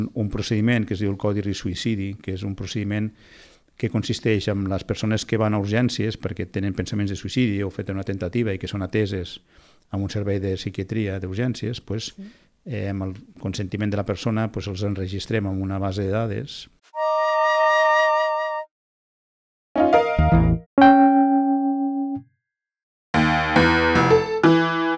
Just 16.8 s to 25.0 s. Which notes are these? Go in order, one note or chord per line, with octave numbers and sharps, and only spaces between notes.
D#5 A#5 D6
C#4 D#4 F4
A#4 D#5 F5
D#2
A1 E2 E3
C#4 G5
D#2
E2
F1
A4
E3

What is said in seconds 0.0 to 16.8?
un procediment que es diu el Codi Risuïcidi, que és un procediment que consisteix en les persones que van a urgències perquè tenen pensaments de suïcidi o fet una tentativa i que són ateses amb un servei de psiquiatria d'urgències, pues, eh, amb el consentiment de la persona pues, els enregistrem en una base de dades